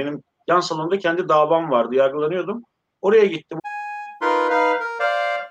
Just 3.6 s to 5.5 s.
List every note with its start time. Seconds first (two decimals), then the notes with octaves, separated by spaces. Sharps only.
3.64 G#5
4.21 D#4 F4 A#4 B4 C6
4.50 D#4 B4 F5
4.80 A#4
5.00 C5 D5 F5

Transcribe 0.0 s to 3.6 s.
Benim yan salonda kendi davam vardı. Yargılanıyordum. Oraya gittim.